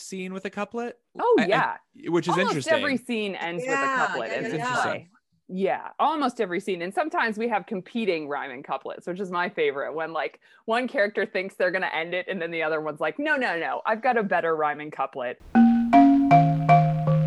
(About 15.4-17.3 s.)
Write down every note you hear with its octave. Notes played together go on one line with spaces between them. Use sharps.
A#3
C#4 F5
D#3 F5
D#3 F5
D#3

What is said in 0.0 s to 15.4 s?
scene with a couplet? oh I- I- yeah which is almost interesting. every scene ends with a couplet yeah, in yeah, this yeah. Yeah, almost every scene. And sometimes we have competing rhyming couplets, which is my favorite when like one character thinks they're going to end it and then the other one's like, "No, no, no. I've got a better rhyming couplet.